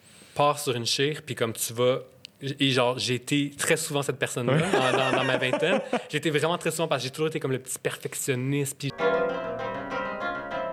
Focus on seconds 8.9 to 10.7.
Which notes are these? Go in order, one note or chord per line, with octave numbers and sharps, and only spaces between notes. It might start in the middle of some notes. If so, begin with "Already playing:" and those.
Already playing: A#3 G4 C#5
E3 G3 C#4 F4
F3
C4 E4
A#2
G3 C4
C#3
G3 C4 G4 A#4
G#3
C#4 F4
C#3
F3 C4 E4